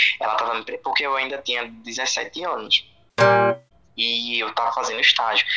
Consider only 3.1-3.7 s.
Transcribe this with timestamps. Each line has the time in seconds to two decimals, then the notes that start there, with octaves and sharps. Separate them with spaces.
3.18 A#2 G3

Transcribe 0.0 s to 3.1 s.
ela tava. Porque eu ainda tinha 17 anos